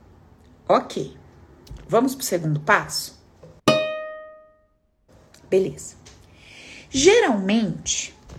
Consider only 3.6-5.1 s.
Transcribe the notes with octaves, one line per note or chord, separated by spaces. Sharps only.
D#5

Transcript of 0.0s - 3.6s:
Ok. Vamos pro segundo passo?